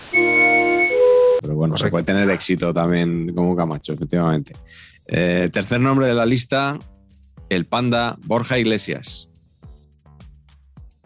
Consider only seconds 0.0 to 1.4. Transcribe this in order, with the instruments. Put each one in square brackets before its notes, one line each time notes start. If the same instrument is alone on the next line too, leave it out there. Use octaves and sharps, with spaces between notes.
[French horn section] A#2 D#4 F4 [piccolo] C#7
[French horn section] G#4 B4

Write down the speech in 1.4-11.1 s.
pero bueno, se puede tener éxito también como Camacho, efectivamente. Eh, tercer nombre de la lista, el panda Borja Iglesias.